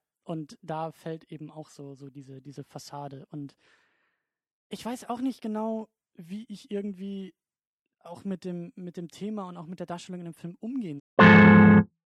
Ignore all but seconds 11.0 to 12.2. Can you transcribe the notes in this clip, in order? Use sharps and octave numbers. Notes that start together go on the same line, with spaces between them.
E2 G#2 F3 G#3 A4 C5